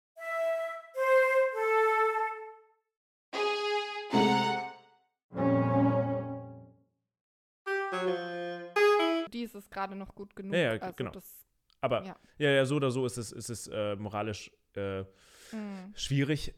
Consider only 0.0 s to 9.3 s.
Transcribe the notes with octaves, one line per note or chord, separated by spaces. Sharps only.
E5
C5
A4
G#4
C3 G#3 A3 F#5 A#5
F2 A#2 G3 C#4
G4
F#3
F3
G#4
E4